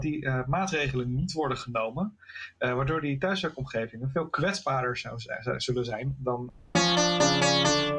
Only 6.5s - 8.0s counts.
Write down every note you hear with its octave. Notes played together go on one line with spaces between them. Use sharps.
F3 C#4
D4
C#3 D4
C#4
D3 D4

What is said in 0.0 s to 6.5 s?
die uh, maatregelen niet worden genomen, uh, waardoor die thuiswerkomgevingen veel kwetsbaarder zou zullen zijn dan